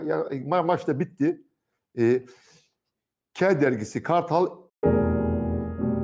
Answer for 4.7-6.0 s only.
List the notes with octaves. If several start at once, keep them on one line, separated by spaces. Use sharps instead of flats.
F1 E2 B2 G3 G#4 A#4
F1 B2 G3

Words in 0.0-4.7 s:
Yani ma- maç da bitti. Ee, K dergisi Kartal